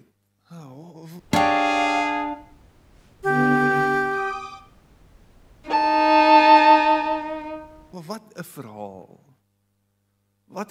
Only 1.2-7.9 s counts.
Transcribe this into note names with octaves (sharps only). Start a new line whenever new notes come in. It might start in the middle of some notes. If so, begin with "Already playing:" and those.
D4 G4 G#4 C#5 F5
D3 B3 G4
G5 D6 D#6
D#4 A5